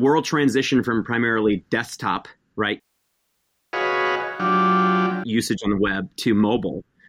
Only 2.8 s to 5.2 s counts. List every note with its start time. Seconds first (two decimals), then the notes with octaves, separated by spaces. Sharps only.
3.73 F#4 G#4 B4 C#5 D#5 F5
4.40 F#3 D4 F4 G4